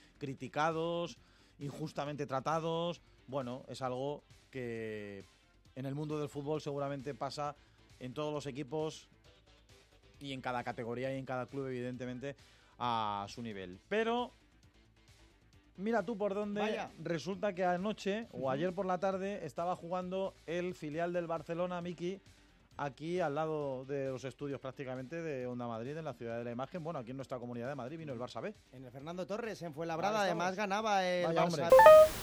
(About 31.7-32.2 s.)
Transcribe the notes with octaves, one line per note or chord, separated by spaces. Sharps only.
C5
A5
D#5